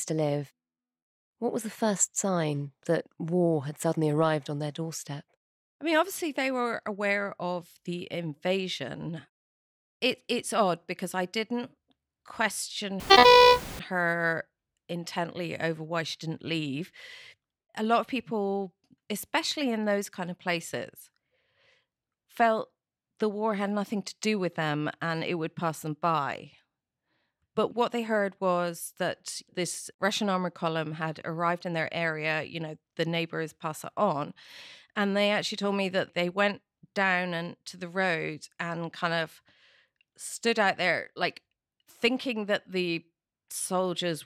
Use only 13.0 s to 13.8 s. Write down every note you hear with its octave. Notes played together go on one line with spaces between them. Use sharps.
G4
B3
B4